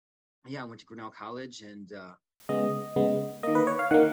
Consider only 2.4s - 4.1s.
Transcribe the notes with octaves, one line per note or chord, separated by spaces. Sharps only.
C#3 G#3 B3 D#5
C#3 G#3 B3
D#3 A#3 D#5
B4
C#5
F5
D#3 A#3 F#5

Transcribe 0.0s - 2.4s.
yeah, I went to Grinnell College, and uh,